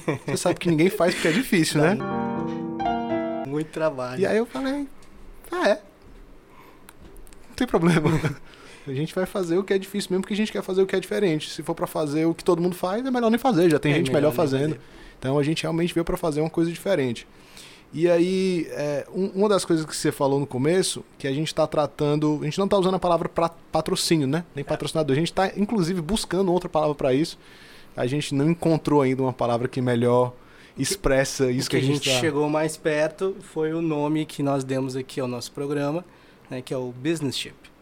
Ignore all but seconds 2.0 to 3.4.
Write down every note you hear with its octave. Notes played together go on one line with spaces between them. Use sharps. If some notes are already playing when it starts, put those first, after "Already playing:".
Already playing: C#3 G3 F4 G5 C#6
A#3
E3
E3
G5
A#3 F5
E4 E5